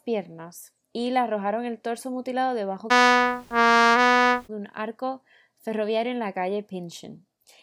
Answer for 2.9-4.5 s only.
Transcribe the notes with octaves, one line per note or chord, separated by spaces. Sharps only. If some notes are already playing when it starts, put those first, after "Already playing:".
Already playing: B3
A#3
B3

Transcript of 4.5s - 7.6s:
de un arco ferroviario en la calle Pynchon.